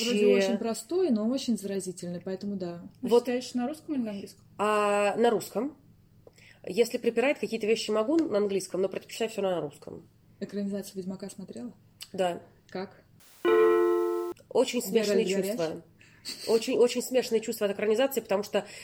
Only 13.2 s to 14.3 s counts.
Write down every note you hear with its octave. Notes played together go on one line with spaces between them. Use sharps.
F4 A4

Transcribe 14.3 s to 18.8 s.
Очень Геральт чувства. Очень, очень смешанные чувства от экранизации, потому что